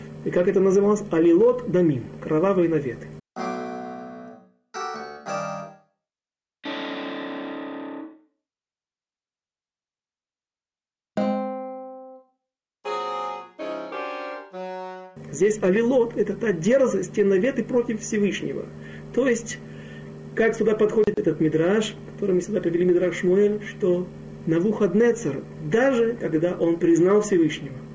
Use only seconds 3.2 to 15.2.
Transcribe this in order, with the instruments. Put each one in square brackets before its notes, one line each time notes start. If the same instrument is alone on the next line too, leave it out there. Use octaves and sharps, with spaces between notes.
[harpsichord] B1 A2 F#3 C6 D6
F#4 G4 A4 A#4
D2 C#6
G2 D#3 C#4 A#4 D5 A5
[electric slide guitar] C#4 D#4 A4
[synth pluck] G#3 [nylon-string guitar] C4
[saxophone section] A#2 F#3 C4 G#4
C#3 F3 G#3 C#4 D#4 E4
C#4 D4 F#4 G4 A#4 C5
F#3